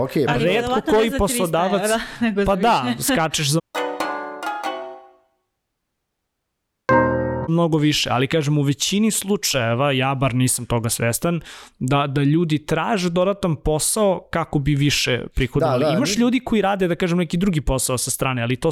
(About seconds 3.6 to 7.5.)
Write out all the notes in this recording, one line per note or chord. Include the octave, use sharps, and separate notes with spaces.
F#3 D4 B4 D#5
D3 F#3 G#3 C6
F4 G#4
C3 C4 F#4
E1 D#4 C5 A#5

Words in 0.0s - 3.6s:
Da, okej, Ali Retko verovatno ne koji za 300 poslodavac, evra, pa da, skačeš za